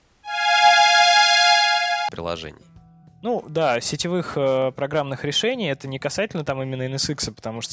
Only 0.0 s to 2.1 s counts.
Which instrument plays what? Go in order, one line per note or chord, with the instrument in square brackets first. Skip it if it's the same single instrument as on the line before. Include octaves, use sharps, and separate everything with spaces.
[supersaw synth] F5 G#5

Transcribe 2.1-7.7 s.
приложений. Ну да, сетевых э, программных решений это не касательно там именно NSX, потому что